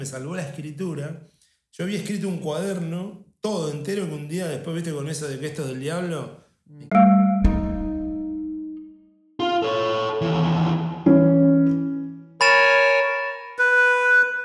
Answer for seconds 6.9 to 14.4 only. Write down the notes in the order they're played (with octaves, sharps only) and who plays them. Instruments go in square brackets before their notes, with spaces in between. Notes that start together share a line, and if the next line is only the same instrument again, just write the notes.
[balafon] G3 A3
[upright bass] D#4
[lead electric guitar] F4
A4 C#5
D#2 E3
[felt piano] E3 C#4
[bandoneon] A#4 C#5 G#5 [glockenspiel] B5 A6 E7
[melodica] B4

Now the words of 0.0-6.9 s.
salvó la escritura. Yo había escrito un cuaderno, todo entero, que un día después, viste, con eso de que esto es del diablo, me